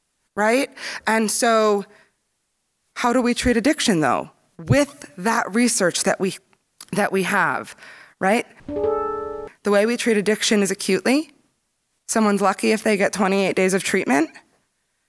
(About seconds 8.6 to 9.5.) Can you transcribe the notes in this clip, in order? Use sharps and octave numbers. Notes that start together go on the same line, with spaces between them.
D4
G#4
A4